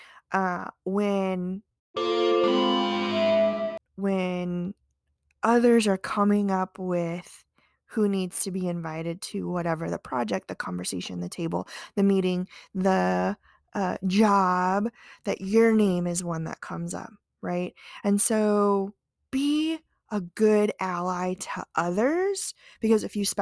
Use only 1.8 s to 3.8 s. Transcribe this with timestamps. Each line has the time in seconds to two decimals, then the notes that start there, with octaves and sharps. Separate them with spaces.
1.97 A#3 F4 A4 C5
2.44 G#3 C4 D4 B5
3.11 E5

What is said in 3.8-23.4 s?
when others are coming up with who needs to be invited to whatever the project, the conversation, the table, the meeting, the uh, job, that your name is one that comes up, right? And so be a good ally to others because if you